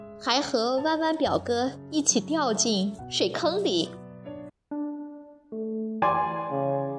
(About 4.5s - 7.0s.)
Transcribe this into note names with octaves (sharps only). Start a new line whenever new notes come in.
D4
A3
E3 D5 G#5 C6
C#3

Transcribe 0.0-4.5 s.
还和弯弯表哥一起掉进水坑里。